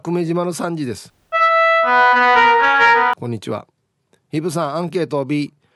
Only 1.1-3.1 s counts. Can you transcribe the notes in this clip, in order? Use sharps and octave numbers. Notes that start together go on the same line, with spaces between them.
E5
B3
B3
A#4
C#4
A#4
B3